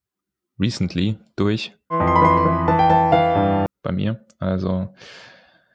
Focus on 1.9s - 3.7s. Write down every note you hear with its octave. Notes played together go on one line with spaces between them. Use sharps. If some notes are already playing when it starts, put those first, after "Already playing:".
Already playing: E3 C6
F2
C6
B5
E3 C6
C6
E3
E3 A5
G5
E3 A5
E3 F5
G2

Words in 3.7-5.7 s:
bei mir. Also